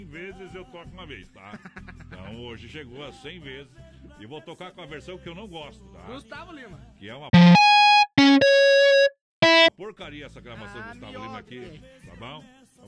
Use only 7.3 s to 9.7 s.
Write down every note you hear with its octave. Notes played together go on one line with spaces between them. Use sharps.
F3
G#5
C#4
C#5
E4